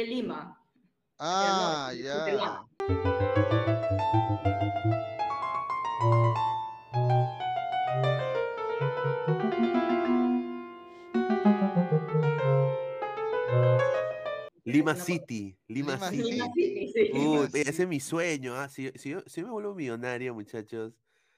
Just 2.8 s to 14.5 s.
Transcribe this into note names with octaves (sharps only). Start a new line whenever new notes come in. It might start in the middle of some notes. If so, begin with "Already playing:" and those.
Already playing: G4
F#2 A4
F#2 B4
G2 C5
G#2 C#5
A2 D5
A2 E5
E5
G2
A5
A2 G5
G#2
G2 F5
G#2 F5
F5
A2
E5
G#5
C#6
C6
C#6
C6
A#5
A#2 B5
C6
B5
A5
B2 G#5
G5
F#5
F5
F#5
C3 D#5
D5
C5
A#4
A4
A#4
C#3 B4
B4
C#3 A#4
D#3 F#4
A3 G4
F4
A#3
F4
B3 E4
B3 F4
B3 F4
A#3 F#4
A3 G4
G#3 G#4
G3
F3
D#3
D#3 A4
D3 A#4
C#3 C5
G#4
A4
B4
B2 C5
C5
C#5
D#5
D#5
D5